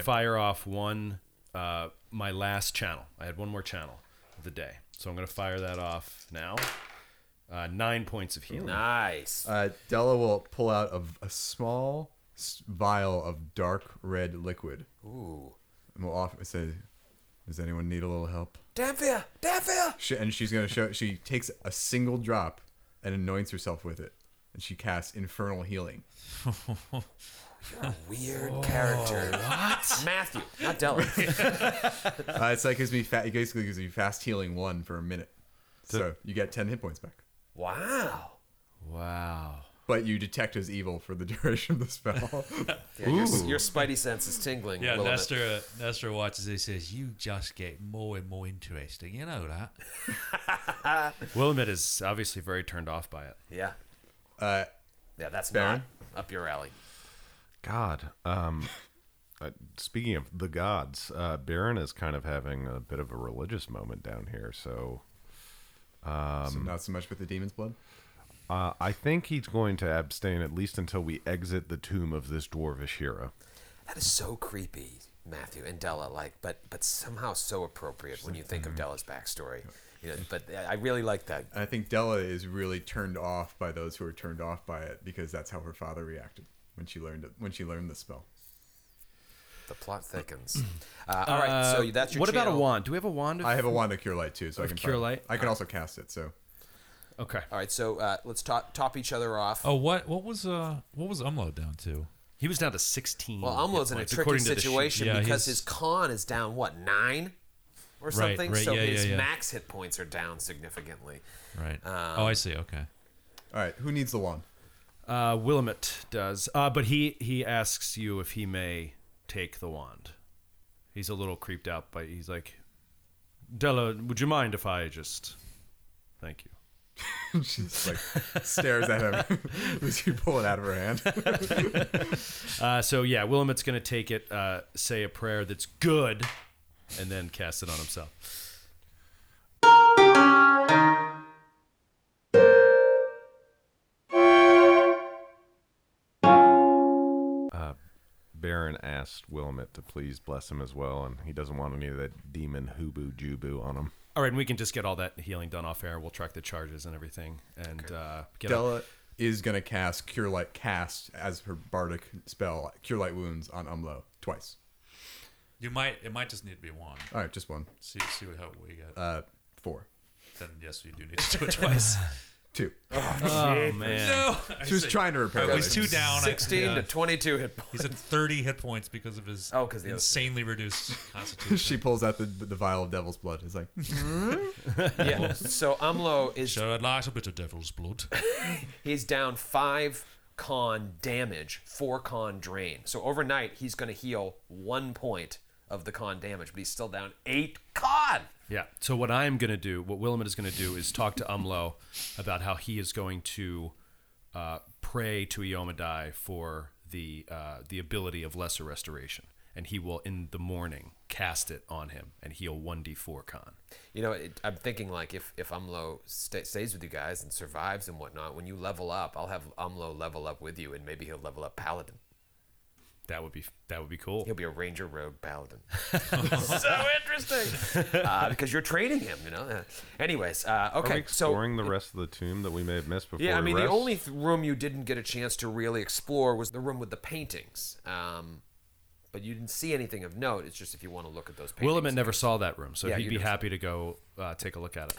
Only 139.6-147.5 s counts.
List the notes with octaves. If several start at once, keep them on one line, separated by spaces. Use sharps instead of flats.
A#4
G4
C#4
D#3
A#4 C5 D5
F4 C#5 E5 G5
C#4 F4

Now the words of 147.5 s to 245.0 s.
Baron asked Willamette to please bless him as well, and he doesn't want any of that demon hooboo jubu on him. All right, and we can just get all that healing done off air. We'll track the charges and everything, and uh, get Della is gonna cast cure light cast as her bardic spell cure light wounds on Umlo twice. You might it might just need to be one. All right, just one. See see what how we get. Uh, four, then yes, you do need to do it twice. two. Oh, oh man, no, She was trying to repair I that. was two down. Sixteen yeah. to twenty-two hit points. He's at 30 hit points because of his Oh, 'cause the other- insanely reduced constitution. she pulls out the the vial of devil's blood. It's like hmm? yeah. So Umlo is so I'd like a bit of devil's blood. he's down five con damage, four con drain. So overnight he's going to heal one point of the con damage, but he's still down eight con. Yeah. So what I'm going to do, what Willamette is going to do, is talk to Umlo about how he is going to uh, pray to Iomedae for the uh, the ability of lesser restoration, and he will in the morning cast it on him and heal one d4 con. You know, it, I'm thinking like if if Umlo sta stays with you guys and survives and whatnot, when you level up, I'll have Umlo level up with you, and maybe he'll level up Paladin. That would be that would be cool. He'll be a Ranger Rogue Paladin. so interesting uh, because you're trading him. You know. Uh, anyways, uh, Are we okay. So exploring the rest of the tomb that we may have missed before? Yeah, I we mean, the rest? only th- room you didn't get a chance to really explore was the room with the paintings. Um, but you didn't see anything of note. It's just if you want to look at those paintings. Willamette never saw that room, so Yeah, he'd you be never- happy to go uh, take a look at it.